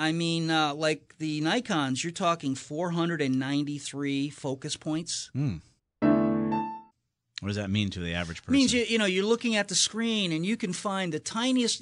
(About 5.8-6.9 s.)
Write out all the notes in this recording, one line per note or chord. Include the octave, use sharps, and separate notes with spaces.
E2 D3 A3 D4 E5
A5